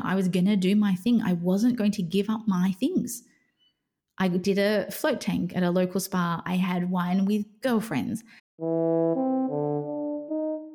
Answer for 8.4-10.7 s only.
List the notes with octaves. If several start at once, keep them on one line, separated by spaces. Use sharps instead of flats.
E3
C4
D3
D4
D#4